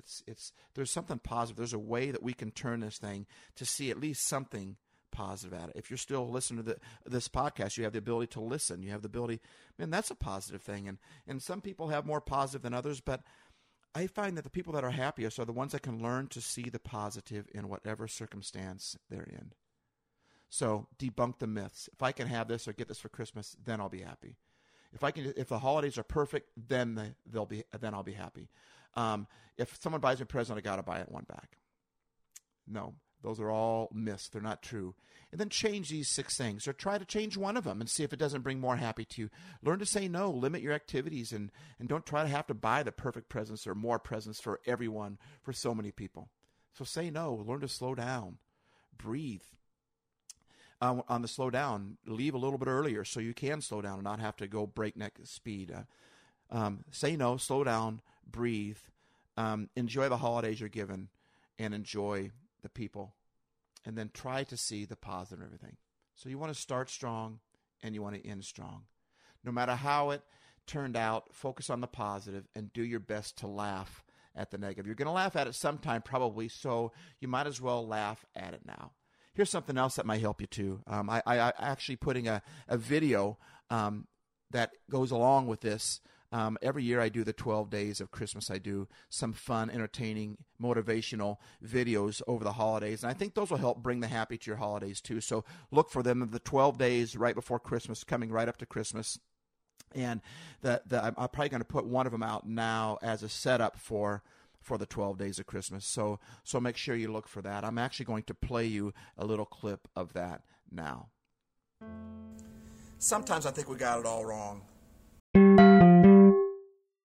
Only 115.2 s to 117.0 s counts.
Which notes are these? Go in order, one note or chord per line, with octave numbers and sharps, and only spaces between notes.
G3 G4
G3 F5
F3 F5
G3 G4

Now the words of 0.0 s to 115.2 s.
It's it's there's something positive. There's a way that we can turn this thing to see at least something positive at it. If you're still listening to the, this podcast, you have the ability to listen. You have the ability, man, that's a positive thing. And and some people have more positive than others, but I find that the people that are happiest are the ones that can learn to see the positive in whatever circumstance they're in. So debunk the myths. If I can have this or get this for Christmas, then I'll be happy. If I can, if the holidays are perfect, then they'll be, then I'll be happy. Um, if someone buys me a present, I gotta buy it one back. No, those are all myths. They're not true. And then change these six things, or try to change one of them and see if it doesn't bring more happy to you. Learn to say no. Limit your activities, and and don't try to have to buy the perfect presents or more presents for everyone for so many people. So say no. Learn to slow down. Breathe on the slow down, leave a little bit earlier so you can slow down and not have to go breakneck speed. Uh, um, say no, slow down, breathe, um, enjoy the holidays you're given, and enjoy the people. And then try to see the positive in everything. So you want to start strong and you want to end strong. No matter how it turned out, focus on the positive and do your best to laugh at the negative. You're going to laugh at it sometime, probably, so you might as well laugh at it now here's something else that might help you too. Um, I, I, I actually putting a, a video um, that goes along with this. Um, every year I do the 12 days of Christmas. I do some fun, entertaining, motivational videos over the holidays. And I think those will help bring the happy to your holidays too. So look for them the 12 days right before Christmas, coming right up to Christmas. And the, the, I'm probably going to put one of them out now as a setup for for the 12 days of Christmas. So so make sure you look for that. I'm actually going to play you a little clip of that now. Sometimes I think we got it all wrong.